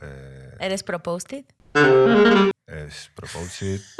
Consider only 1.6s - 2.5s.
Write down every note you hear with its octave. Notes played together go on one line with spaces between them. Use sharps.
D3
C3
A#3
G#3
A#3
G#3
G3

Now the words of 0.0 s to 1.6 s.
Eh, ¿Eres proposed